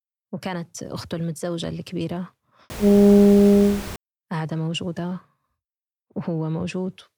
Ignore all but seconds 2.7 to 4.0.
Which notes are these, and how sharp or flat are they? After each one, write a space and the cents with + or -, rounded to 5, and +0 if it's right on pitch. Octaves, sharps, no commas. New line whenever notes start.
G#3 -45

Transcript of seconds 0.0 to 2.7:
وكانت أخته المتزوجة الكبيرة